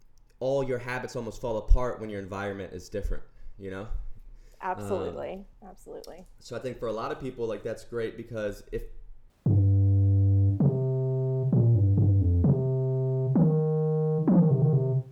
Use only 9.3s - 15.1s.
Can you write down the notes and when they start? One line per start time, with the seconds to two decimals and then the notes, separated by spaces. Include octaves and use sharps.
9.46 G2
10.60 C3
11.53 A#2
11.75 G2
11.97 G2
12.21 F2
12.44 C3
13.35 D#3
14.28 F3
14.39 D#3
14.51 C3
14.62 D#3
14.73 C3